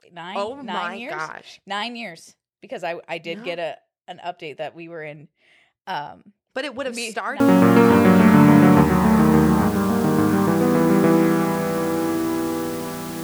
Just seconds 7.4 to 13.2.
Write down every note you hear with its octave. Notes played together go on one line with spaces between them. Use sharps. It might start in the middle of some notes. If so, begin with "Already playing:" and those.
Already playing: A#2 A#3 C#4
F#3
A#2
A#3
G2
F#3
A3
D3
G2
F#3
D#2
F#3
A3
D#3
D#2
F#3
G#2
G3
A#3
D#3
G#2
G3
E3
B3
E3
G3
E3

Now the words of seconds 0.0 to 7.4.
Nine, oh nine my years? gosh! Nine years. Because I, I did No. get a an update that we were in um But it would have started.